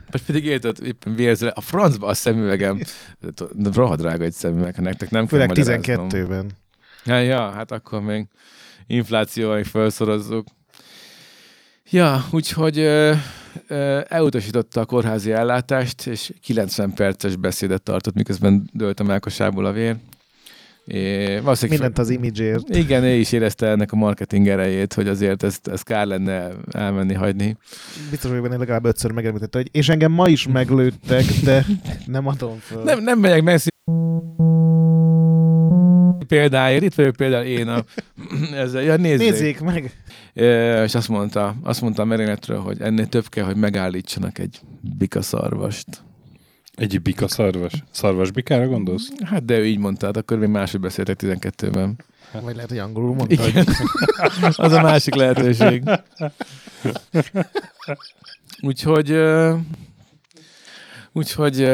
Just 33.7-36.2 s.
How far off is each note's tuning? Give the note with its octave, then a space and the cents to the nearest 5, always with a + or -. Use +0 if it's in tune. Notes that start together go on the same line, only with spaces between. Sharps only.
E3 -5
E3 -25
F3 +35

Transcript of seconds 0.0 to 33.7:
most pedig érted, éppen vérzel a francba a szemüvegem. De rohadt drága egy szemüveg, nektek nem kell Főleg magyaráznom. 12-ben. Ja, ja, hát akkor még infláció, még felszorozzuk. Ja, úgyhogy ö, ö, elutasította a kórházi ellátást, és 90 perces beszédet tartott, miközben dőlt a melkosából a vér. É, Mindent az imidzsért. igen, ő is érezte ennek a marketing erejét, hogy azért ezt, ezt kár lenne elmenni, hagyni. Biztos vagyok benne, legalább ötször megemlítette, hogy és engem ma is meglőttek, de nem adom föl. Nem, nem megyek messzi